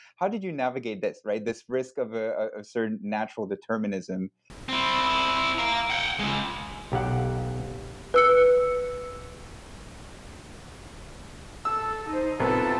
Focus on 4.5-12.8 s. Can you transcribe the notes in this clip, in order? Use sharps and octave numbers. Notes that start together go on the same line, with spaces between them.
C4 E4
F5 A#5
F#5 G5
C#3 G#3
B1 G4 F5 F#5
B4 E6 C#7
A4 E6
D#4 C5
C2 B3 F4 A4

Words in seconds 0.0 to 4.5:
how did you navigate this, right? This risk of a, a certain natural determinism,